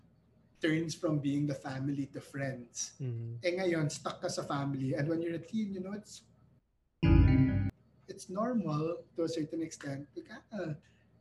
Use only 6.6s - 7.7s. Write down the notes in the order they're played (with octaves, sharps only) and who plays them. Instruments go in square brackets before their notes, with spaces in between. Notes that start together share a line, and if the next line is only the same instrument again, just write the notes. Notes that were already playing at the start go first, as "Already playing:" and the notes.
[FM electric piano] G#1 E2 G2 C#3 E3
G#2 C3
G2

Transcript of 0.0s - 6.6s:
turns from being the family to friends. Mhm. Eh ngayon, stuck ka sa family. And when you're a teen, you know, it's